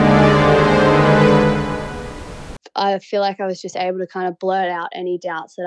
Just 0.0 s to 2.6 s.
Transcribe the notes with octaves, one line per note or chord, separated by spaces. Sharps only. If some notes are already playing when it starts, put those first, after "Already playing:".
Already playing: D#2 D3 G#3 D5
C5
B4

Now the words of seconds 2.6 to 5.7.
I feel like I was just able to kind of blurt out any doubts that